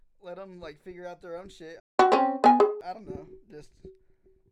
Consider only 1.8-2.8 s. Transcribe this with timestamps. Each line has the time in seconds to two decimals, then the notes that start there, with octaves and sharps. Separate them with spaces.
1.99 F#4
2.12 C4 C#4
2.44 B3 G#5
2.60 G#4